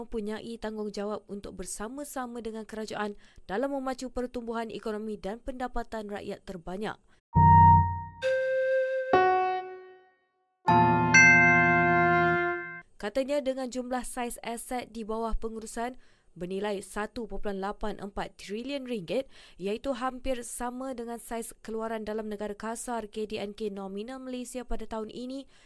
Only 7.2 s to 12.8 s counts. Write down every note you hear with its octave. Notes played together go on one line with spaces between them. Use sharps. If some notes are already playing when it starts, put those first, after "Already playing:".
A1 F#2 D#3 A#5
C5
F#4
E2 A#2 F3 F4 A5
G6 C7 E7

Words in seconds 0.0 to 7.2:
mempunyai tanggungjawab untuk bersama-sama dengan kerajaan dalam memacu pertumbuhan ekonomi dan pendapatan rakyat terbanyak.